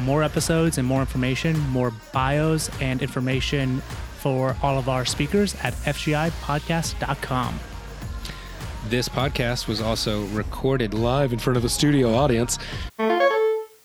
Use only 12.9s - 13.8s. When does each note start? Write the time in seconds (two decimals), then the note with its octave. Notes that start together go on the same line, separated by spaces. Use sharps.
12.99 A3
13.09 F4
13.20 C#5
13.30 A4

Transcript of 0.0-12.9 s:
more episodes and more information, more bios and information for all of our speakers at FGIPodcast.com. This podcast was also recorded live in front of a studio audience,